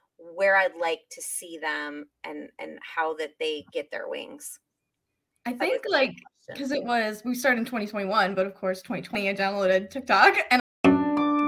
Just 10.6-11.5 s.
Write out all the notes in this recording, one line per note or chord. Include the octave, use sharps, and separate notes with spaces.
F#2 D4
D6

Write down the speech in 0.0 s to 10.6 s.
where I'd like to see them and and how that they get their wings. I think like because it was we started in 2021, but of course 2020 I downloaded TikTok, and